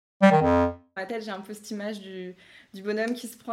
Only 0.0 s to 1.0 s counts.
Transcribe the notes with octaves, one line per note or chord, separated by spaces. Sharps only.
G3
D#3
F2